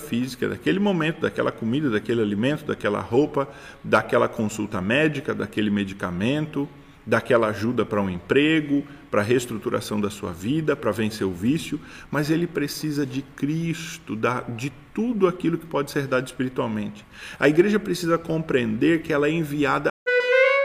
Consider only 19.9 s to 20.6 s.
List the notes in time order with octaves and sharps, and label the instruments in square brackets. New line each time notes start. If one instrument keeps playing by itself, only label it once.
[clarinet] B4
B4
C5
C#5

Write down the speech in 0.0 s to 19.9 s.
física, daquele momento, daquela comida, daquele alimento, daquela roupa, daquela consulta médica, daquele medicamento, daquela ajuda para um emprego, para a reestruturação da sua vida, para vencer o vício, mas ele precisa de Cristo, de tudo aquilo que pode ser dado espiritualmente. A igreja precisa compreender que ela é enviada